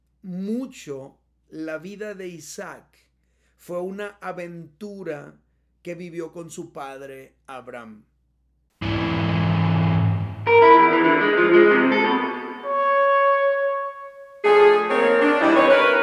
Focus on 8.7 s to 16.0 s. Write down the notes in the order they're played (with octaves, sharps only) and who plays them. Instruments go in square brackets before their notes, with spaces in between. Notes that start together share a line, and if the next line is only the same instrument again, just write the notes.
[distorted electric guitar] G#2 E3
[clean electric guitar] A#4
E4
E2
E3
D3
G#3
F3
G#3
C3
A4
B2
[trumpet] C#5
[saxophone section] F3 A3 D4 G#4
A#3 C4 D#4 A#4 C#5
D4
G2 E3 G3 G#3 D#4 E4
E3 C4 B4 C#5
A#4 B4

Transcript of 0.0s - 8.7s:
mucho la vida de Isaac fue una aventura que vivió con su padre Abraham